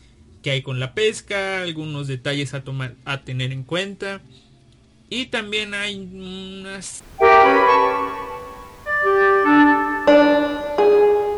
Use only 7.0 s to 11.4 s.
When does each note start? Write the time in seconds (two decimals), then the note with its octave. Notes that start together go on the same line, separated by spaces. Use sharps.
7.20 G4 A#4 E5 G5
7.44 C#4 B4 B5
7.67 A5 C#6
8.87 D5
9.04 G4
9.45 D4 A4
10.07 D4
10.78 G#4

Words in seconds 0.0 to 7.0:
que hay con la pesca, algunos detalles a tomar a tener en cuenta. Y también hay una,